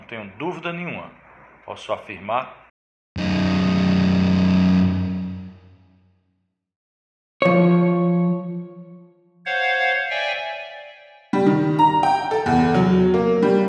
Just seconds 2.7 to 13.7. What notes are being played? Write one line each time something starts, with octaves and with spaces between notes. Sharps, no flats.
F#2 D#4
F3 C#5
C5 C#5 F5 F#5
D5 E5 G5 G#5
G3
D#3
A#5
G5
A4
E2
F#3
A#3
G3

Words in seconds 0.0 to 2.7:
tenho dúvida nenhuma. Posso afirmar